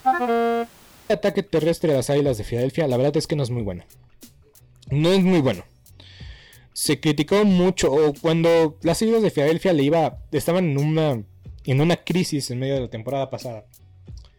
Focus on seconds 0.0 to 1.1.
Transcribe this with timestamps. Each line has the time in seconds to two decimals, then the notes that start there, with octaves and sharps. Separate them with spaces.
0.06 C4
0.13 F4
0.20 B3
0.26 A#3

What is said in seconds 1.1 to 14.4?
ataque terrestre de las Águilas de Filadelfia, la verdad es que no es muy bueno. No es muy bueno. Se criticó mucho cuando las Águilas de Filadelfia le iba, estaban en una, en una crisis en medio de la temporada pasada.